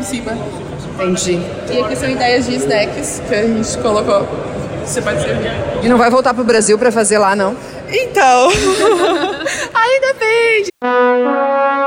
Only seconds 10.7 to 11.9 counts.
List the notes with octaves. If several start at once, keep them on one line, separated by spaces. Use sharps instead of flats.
B3
C#4